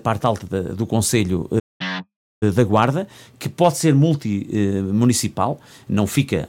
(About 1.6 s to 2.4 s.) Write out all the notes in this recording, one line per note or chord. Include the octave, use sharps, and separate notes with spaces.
F#2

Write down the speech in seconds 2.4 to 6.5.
da Guarda, que pode ser multimunicipal, não fica